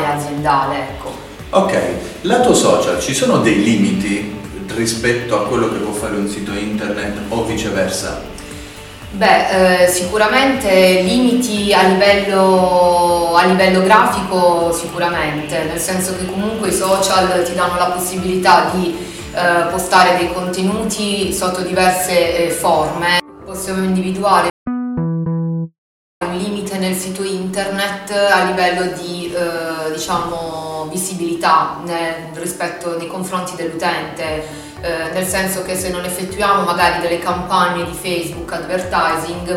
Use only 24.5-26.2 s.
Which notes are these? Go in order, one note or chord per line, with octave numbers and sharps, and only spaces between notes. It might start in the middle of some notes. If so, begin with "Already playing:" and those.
B3
E3
E3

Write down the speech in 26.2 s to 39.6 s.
un limite nel sito internet a livello di eh, diciamo, visibilità nel, rispetto nei confronti dell'utente eh, nel senso che se non effettuiamo magari delle campagne di Facebook advertising,